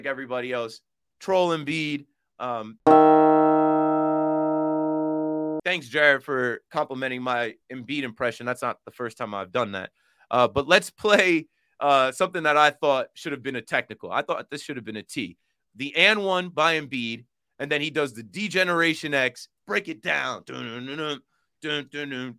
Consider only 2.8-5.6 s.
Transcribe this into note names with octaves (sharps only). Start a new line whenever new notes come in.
D#3 E5